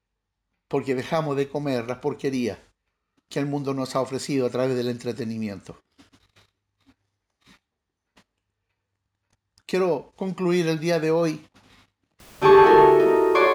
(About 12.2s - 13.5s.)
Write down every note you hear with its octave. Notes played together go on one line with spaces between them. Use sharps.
D3 G4 G#4 A5 C#6
E4 F#4 A4 A#4
D#4
F#4 C#5 D5 C6 D6